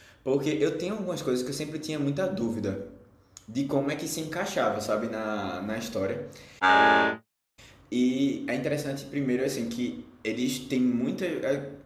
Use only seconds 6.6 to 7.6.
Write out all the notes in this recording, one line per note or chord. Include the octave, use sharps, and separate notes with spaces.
F#2 A2 G3 G#3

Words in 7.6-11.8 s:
E é interessante, primeiro, assim, que eles têm muita é,